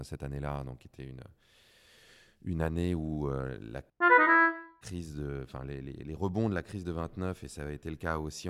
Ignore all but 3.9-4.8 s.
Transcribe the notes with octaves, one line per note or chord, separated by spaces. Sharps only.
F4
B4
D#4
E4